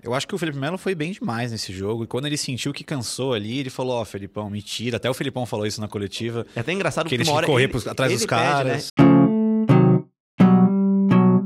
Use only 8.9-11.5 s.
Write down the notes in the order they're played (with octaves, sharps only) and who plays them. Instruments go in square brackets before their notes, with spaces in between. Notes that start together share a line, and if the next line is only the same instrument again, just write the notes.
[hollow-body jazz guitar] C#3 F3 A3
C3 D#3 F#3
B2 F#3 G3
B2 F#3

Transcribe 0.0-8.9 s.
Eu acho que o Felipe Melo foi bem demais nesse jogo. E quando ele sentiu que cansou ali, ele falou: Ó, Felipão, me tira. Até o Felipão falou isso na coletiva. É até engraçado Que ele tinha que correr ele- pros- atrás ele dos pede, caras.